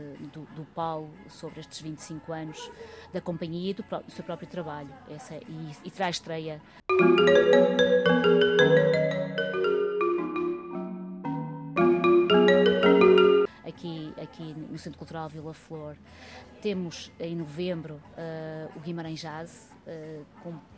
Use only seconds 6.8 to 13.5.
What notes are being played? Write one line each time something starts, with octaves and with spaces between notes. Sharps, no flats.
F#4
F3 G#3 B3 F4
G#4
C#5
B4
F#3 B3 C#5
B4
F3 B3 A#4
G#4
A#4
D#3 F#3 A#3 C#4 B4
C#5
D#5
F#3 C#4 C#5
A#4
F#4
F#3 C#4 G#4
F4
F3 G#3 B3 D#4
F4
F#3 A#3 C#4
D#3 A#3 C#4
F3 G#3 B3 F4
F4
F#3 B3 G#4
C#5
A#4
F#3 A#3 C#4 G#4
F#4
G#4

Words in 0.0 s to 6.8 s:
do, do Paulo sobre estes 25 anos da companhia e do, do seu próprio trabalho. Essa, e, e terá estreia